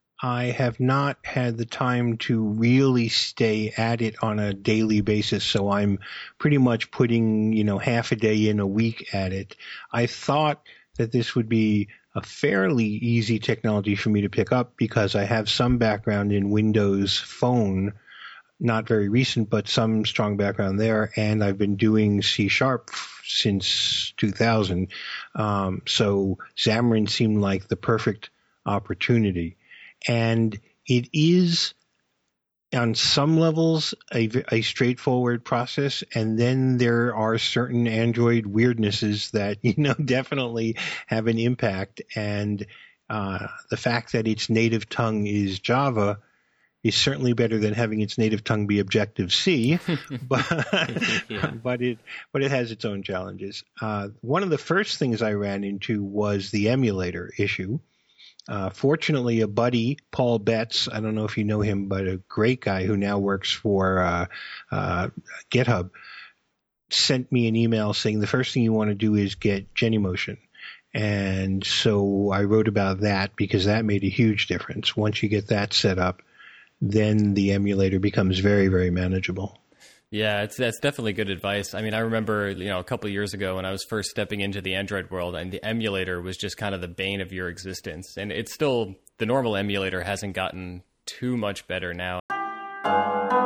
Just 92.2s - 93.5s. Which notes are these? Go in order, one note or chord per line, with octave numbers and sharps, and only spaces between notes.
G4
G2 G#3 F5
B3